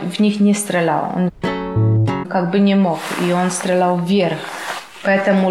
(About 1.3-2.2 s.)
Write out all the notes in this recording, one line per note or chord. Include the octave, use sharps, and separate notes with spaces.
F#3 A3 C#4 A4
A2
C#3 F#3